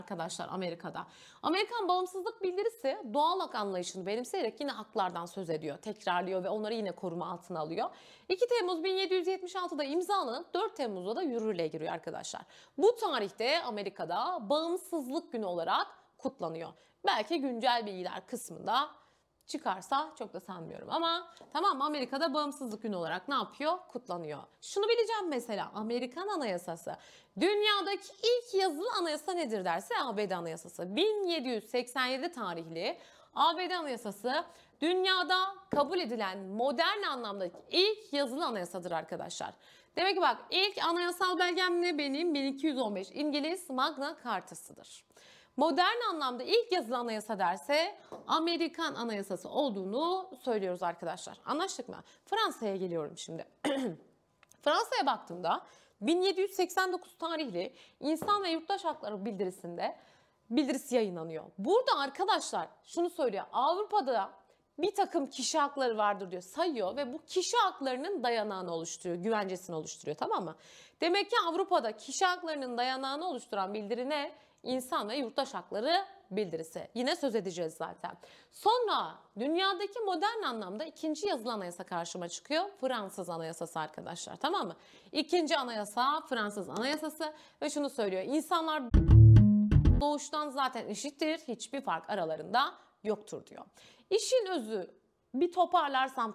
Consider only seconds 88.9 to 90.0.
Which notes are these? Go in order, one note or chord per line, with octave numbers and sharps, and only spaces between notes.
D#3 E3
D2 A2
G#3
G#2 D3
F1 E2